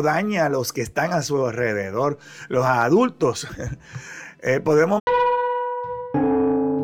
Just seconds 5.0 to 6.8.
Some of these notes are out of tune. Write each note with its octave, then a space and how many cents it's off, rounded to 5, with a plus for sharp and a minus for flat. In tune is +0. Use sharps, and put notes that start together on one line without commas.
B4 +0 B5 -30
D3 +0 C4 +35 G#5 +0